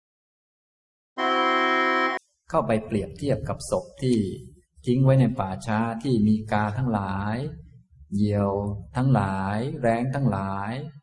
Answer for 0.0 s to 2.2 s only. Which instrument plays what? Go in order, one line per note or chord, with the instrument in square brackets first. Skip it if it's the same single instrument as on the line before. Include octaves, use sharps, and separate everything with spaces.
[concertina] C4 E4 F#4 C6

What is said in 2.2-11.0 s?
เข้าไปเปรียบเทียบกับศพที่ทิ้งไว้ในป่าช้าที่มีกาทั้งหลายเหยี่ยวทั้งหลาย แรงทั้งหลาย